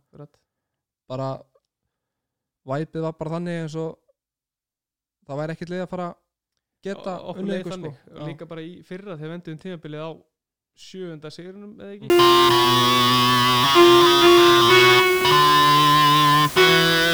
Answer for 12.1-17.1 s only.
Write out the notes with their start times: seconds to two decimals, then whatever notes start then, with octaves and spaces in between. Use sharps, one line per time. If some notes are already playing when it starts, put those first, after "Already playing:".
Already playing: F4
12.19 C3
12.50 B2
13.63 C#3
13.75 C3 F4
14.01 D3
14.06 C#3
14.22 F4
14.27 B2
14.37 C3
14.61 A#2
14.69 B2 F#4
15.25 C#3
15.32 D3
16.56 E3 F#4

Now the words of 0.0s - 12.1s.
Rætt bara væpið var bara þannig eins og það væri ekkert leið að fara geta okkur unnið sko. og Já. líka bara í fyrra þegar við endum tímabilið á sjöunda sigurinnum eða ekki?